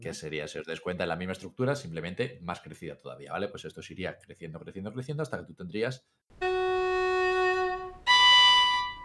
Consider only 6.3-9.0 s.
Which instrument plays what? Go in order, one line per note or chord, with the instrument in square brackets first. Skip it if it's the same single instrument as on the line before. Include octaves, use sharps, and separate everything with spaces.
[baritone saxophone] F#4
[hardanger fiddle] B5 D6